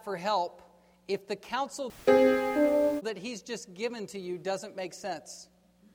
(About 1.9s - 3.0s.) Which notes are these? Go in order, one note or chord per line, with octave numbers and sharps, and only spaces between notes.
C4 G#4
D4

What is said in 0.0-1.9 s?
for help if the counsel